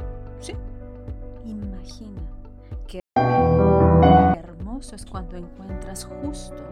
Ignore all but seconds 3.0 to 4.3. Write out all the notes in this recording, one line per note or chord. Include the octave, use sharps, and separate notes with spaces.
B2 G5
E2
G3
E2
F#2 F#5